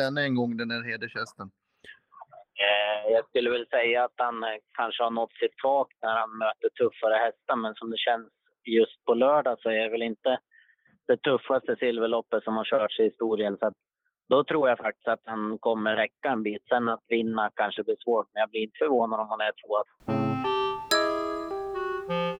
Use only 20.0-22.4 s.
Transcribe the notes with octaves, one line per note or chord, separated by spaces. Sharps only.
A2 C#3 C4
G4 A5
E4 G#4 D#5 D6 E6 G#6
G4
F#4
F3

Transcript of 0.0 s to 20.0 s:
ännu en gång den här hedershästen? Eh, Jag skulle väl säga att han eh, kanske har nått sitt tak när han möter tuffare hästar, men som det känns just på lördag så är det väl inte det tuffaste silverloppet som har körts i historien. Så då tror jag faktiskt att han kommer räcka en bit. Sen att vinna kanske blir svårt, men jag blir inte förvånad om han är två